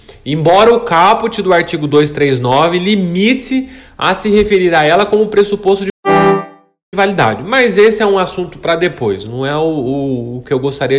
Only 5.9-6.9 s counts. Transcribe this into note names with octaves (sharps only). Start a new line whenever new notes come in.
E3 G3 D4 G4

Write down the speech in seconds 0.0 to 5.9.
embora o caput do artigo 239 limite a se referir a ela como pressuposto de